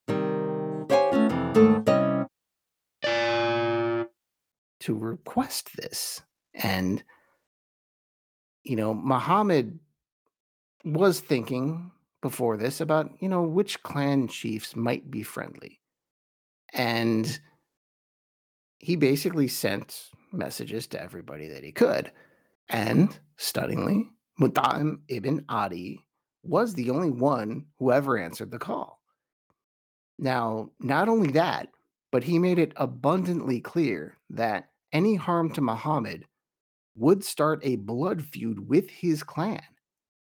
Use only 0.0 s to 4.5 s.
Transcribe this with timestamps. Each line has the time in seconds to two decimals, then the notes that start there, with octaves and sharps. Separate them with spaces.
0.08 C3 D#3 G3
0.90 G4 C5 C#5 F5 G5 G#5
1.12 A3 B3 C#4 F4
1.29 F2 C3 E3
1.54 D#2 G#2 A3 A4
1.86 C3 G3 C#4 E4 C#5 D#5
3.04 F4 D5